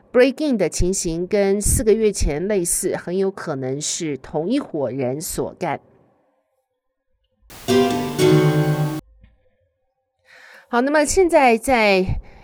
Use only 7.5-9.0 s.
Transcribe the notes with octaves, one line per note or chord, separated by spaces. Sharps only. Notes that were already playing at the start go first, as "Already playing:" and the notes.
B3 G4 C5 F5
D3
D3 D#3 A3 C4 C#4 F#4